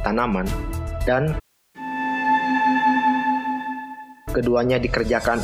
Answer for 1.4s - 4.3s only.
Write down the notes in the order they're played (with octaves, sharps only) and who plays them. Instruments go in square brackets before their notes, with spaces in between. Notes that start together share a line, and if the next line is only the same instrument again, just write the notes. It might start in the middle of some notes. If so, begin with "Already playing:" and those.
[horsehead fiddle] C4 A5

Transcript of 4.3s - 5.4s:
keduanya dikerjakan